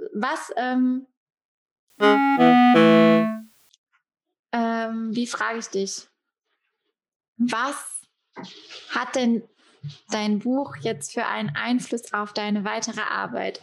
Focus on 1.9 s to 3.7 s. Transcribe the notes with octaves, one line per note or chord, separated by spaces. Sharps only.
G#3 C#4
E3 B3
E3 A3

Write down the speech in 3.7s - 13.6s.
ähm, wie frage ich dich? Was hat denn dein Buch jetzt für einen Einfluss auf deine weitere Arbeit?